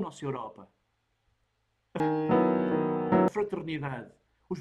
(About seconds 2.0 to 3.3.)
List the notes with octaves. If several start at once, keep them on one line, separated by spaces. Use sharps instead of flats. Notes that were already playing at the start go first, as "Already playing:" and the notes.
Already playing: D#3 G#5
F#3 B3 E4
D#3
F#3 B3 E4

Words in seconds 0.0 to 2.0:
nossa Europa. A